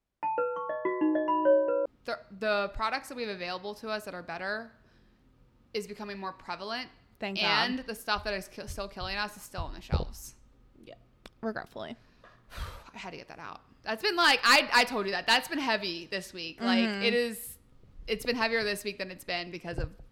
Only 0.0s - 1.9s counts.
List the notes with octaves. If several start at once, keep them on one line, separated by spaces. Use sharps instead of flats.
A5
B4
C#6
D#5
F#4
D#4
D#5
B5
C#5
B4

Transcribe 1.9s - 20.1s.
the, the products that we have available to us that are better is becoming more prevalent Thank God. and the stuff that is ki- still killing us is still on the shelves Yeah. Regretfully. I had to get that out. That's been like I I told you that. That's been heavy this week. Like Mhm. it is it's been heavier this week than it's been because of